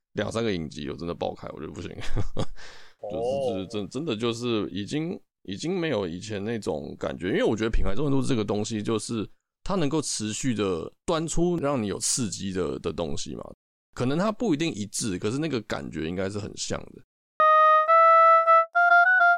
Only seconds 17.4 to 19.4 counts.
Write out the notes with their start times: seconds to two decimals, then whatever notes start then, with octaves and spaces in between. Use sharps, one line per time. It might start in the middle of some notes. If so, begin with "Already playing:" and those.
Already playing: D#5
17.88 E5
18.47 E5
18.76 F5
18.90 F5
19.05 F#5
19.20 F5